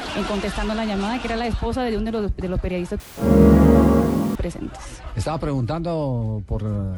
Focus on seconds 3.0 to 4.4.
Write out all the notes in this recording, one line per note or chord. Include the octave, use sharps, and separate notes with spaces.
G#1 D2 E3 G#3 A#3 C#4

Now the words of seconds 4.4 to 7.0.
presentes. Estaba preguntando por,